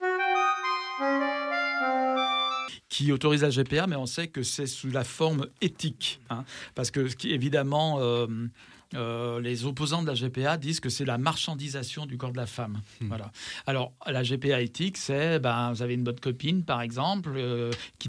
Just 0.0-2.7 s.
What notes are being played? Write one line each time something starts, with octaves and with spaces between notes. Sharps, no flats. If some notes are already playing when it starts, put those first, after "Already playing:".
F#4
G5
D#6
C6
C#4
D5
F5
C4
D6
E6